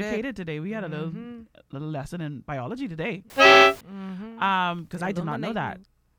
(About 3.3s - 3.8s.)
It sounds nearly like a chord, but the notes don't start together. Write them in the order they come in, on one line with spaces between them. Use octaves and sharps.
C#4 E5 G4